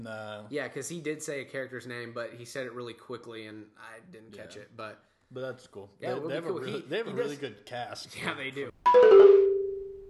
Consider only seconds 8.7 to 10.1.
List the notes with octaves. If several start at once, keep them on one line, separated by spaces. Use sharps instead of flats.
B5
B4
A4
G4
G#4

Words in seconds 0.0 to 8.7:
No. Yeah, because he did say a character's name, but he said it really quickly, and I didn't catch Yeah. it. But but that's cool. Yeah, they, they have cool. a really, He- they have a really does- good cast. Yeah, for- they do.